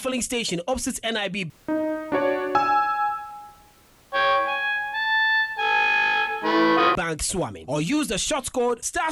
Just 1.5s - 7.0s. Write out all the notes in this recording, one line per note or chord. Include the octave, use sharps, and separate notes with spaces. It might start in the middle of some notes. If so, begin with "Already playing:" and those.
D#4
D4 F#4 C#5 D5
G#5 E6
C#5 G5
G#5
A5
A4 G#5
E3 A3 B5
F4 F#4 D#6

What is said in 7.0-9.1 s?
Bank Suame, or use the short code star